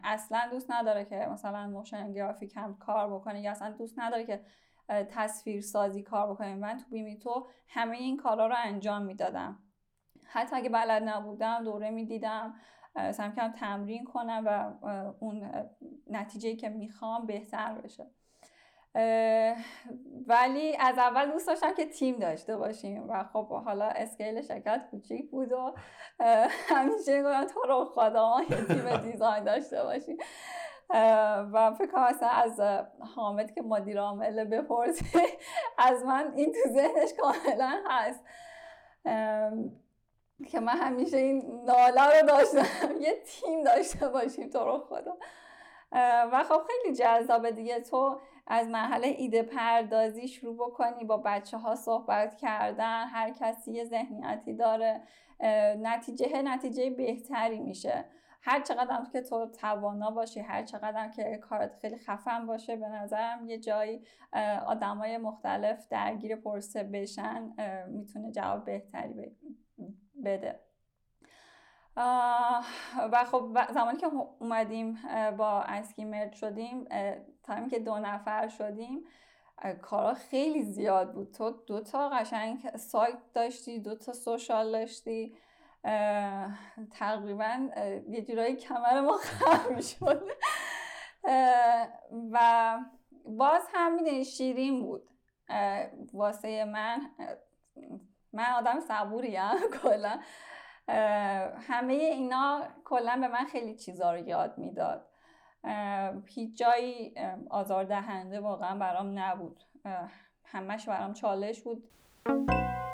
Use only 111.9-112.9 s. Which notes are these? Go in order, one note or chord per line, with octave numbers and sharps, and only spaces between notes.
A#3 C#4
B1 B4 C5 F#5 E7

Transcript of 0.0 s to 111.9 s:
اصلا دوست نداره که مثلا motion graphic هم کار بکنه یا اصلا دوست نداره که تصویر سازی کار بکنه. من تو بیمیتو همه این کارا رو انجام می‌دادم. حتی اگه بلد نبودم دوره می‌دیدم سعی کردم تمرین کنم و اون نتیجه که می‌خوام بهتر بشه. ولی از اول دوست داشتم که تیم داشته باشیم و خب حالا اسکیل شرکت کوچیک بود و همیشه گفتم تو رو خدا ما یه تیم دیزاین داشته باشیم. و فکر کنم از حامد که مدیر عامل بپرسه از من این تو ذهنش کاملا هست. که من همیشه این ناله رو داشتم. یه تیم داشته باشیم تو رو خدا. و خب خیلی جذابه دیگه. تو از مرحله ایده پردازی شروع بکنی با بچه ها صحبت کردن هر کسی یه ذهنیتی داره نتیجه نتیجه بهتری میشه. هر چقدر که تو توانا باشی هر چقدر که کارت خیلی خفن باشه به نظرم یه جایی آدمای مختلف درگیر پرسه بشن می‌تونه جواب بهتری بده. و خب زمانی که اومدیم با اسکی مرد شدیم تا که دو نفر شدیم کارا خیلی زیاد بود. تو دو تا قشنگ سایت داشتی دو تا سوشال داشتی. تقریبا یه جورایی کمر ما خم شد. و باز هم می‌دونی شیرین بود. واسه من من آدم صبوریم کلا. همه اینا کلا به من خیلی چیزا رو یاد می‌داد. هیچ جایی آزاردهنده واقعا برام نبود. همش برام چالش بود.